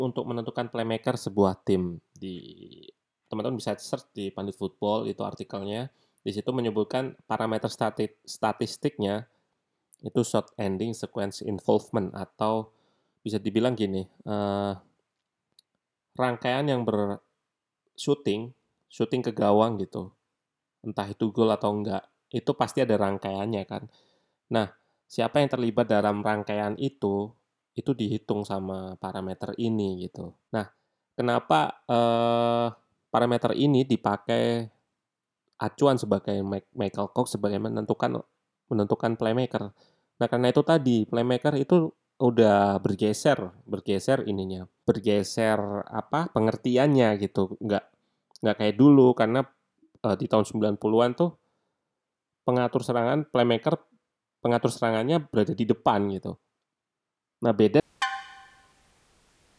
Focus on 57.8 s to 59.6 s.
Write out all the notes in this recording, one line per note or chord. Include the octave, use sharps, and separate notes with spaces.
G5 C6 F#6 G6 A6